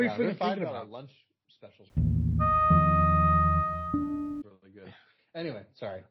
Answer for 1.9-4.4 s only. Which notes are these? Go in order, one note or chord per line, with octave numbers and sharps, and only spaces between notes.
A1 D#2
D#5
E2 D#3 F3
D4